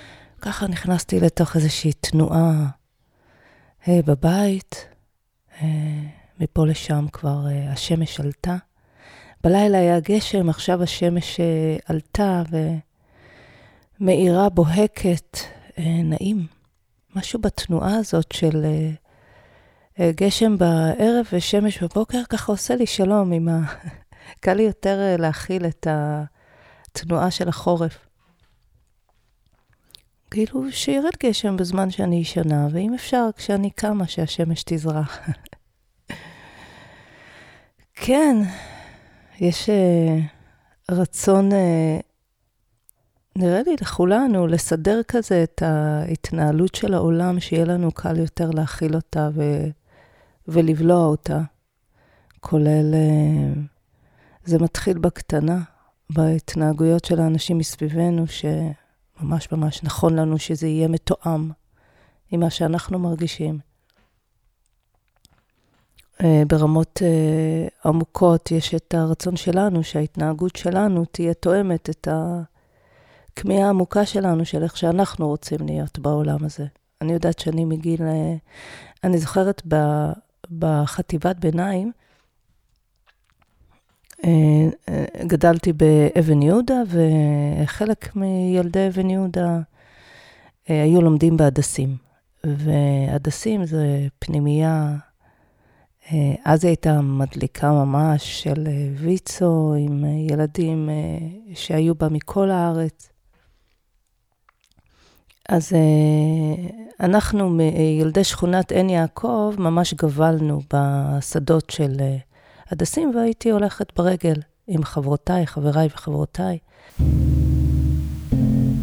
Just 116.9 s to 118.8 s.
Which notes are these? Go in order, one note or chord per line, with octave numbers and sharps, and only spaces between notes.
D2 A2 C3 D#3
G1 C3 A3 C4